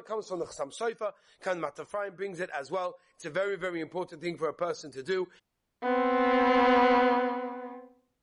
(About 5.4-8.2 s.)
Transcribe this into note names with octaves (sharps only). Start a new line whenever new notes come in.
B3 C4